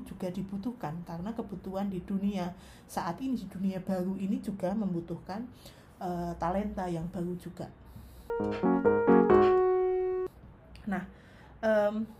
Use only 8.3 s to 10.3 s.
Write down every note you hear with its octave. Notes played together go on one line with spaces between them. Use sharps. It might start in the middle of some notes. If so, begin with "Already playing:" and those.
Already playing: A#4
G#2
F#3 A#3 C#4
G#2 A#4
F#3 A#3 C#4 G#4
G#2 F#4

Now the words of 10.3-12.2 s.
Nah, um,